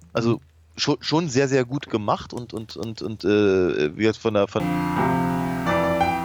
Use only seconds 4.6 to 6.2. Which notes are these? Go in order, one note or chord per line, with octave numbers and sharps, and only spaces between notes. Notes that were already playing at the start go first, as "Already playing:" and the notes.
Already playing: F2 D3 F3 C5
D2 C3 F3
F2 E3 D5
D5
G5